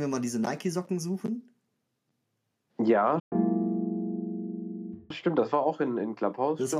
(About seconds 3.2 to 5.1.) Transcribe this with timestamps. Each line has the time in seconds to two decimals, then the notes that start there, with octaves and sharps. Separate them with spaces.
3.32 F#3 G#3 A#3 E4 F4 G#4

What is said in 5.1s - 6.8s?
stimmt, das war auch in, in Clubhouse, Das war